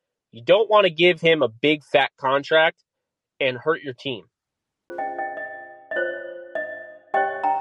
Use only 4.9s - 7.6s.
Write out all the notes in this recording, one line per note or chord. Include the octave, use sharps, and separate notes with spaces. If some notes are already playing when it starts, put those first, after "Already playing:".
Already playing: C#4 F4 G#4 C5
D#5 G5
D#5 G5
D#5
D#5
F4 C5 C#5
D#5
G4 C#5 D#5 G5
G5 A#5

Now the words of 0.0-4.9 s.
You don't want to give him a big fat contract and hurt your team.